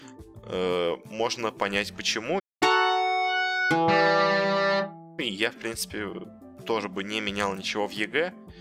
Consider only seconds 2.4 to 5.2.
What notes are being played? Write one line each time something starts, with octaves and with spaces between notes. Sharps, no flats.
F#4 A4 F#5 A#5
E3
G3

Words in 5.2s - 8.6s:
И я, в принципе, тоже бы не менял ничего в EG.